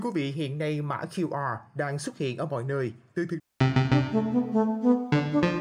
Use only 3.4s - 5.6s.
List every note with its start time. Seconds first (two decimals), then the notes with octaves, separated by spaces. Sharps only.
3.60 C3
3.76 C3
3.92 C3 D4
4.12 A3
4.32 B3
4.52 A3
4.82 B3
5.12 D3 D4
5.32 D4
5.43 F3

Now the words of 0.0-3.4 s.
Thưa quý vị, hiện nay mã QR đang xuất hiện ở mọi nơi, từ thực